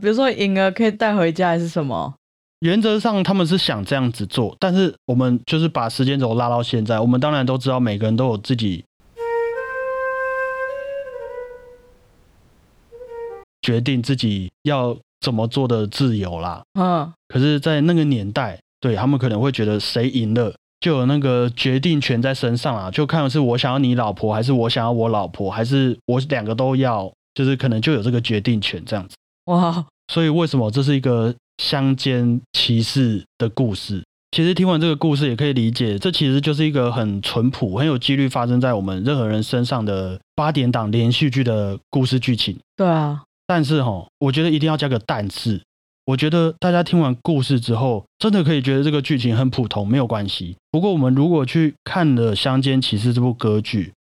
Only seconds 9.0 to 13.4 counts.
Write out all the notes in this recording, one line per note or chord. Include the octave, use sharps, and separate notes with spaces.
A#4
C5
C#5
C5
B4
A#4
B4
A#4
B4
A#4
G4